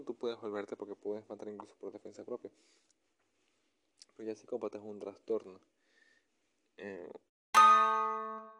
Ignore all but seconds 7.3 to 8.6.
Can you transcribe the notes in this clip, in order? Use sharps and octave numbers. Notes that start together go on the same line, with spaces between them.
A3 D#6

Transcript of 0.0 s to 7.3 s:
tú puedes volverte porque puedes matar incluso por defensa propia. Pero ya es un trastorno. Eh,